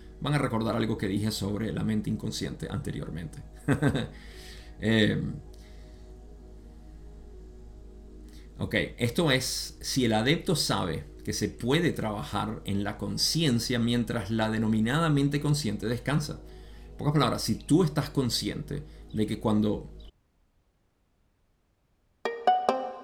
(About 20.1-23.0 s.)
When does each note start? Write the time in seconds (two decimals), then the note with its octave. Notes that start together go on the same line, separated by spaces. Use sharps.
22.25 A#4
22.47 F#5
22.69 C4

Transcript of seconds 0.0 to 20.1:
van a recordar algo que dije sobre la mente inconsciente anteriormente. Eh, ok, esto es si el adepto sabe que se puede trabajar en la conciencia mientras la denominada mente consciente descansa. Pocas palabras, si tú estás consciente de que cuando